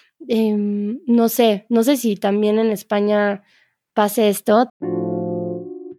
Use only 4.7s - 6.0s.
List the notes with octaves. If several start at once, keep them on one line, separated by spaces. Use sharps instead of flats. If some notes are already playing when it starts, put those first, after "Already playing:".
A2 F3 D4 F4 F#4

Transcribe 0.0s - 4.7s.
em, no sé, no sé si también en España pase esto.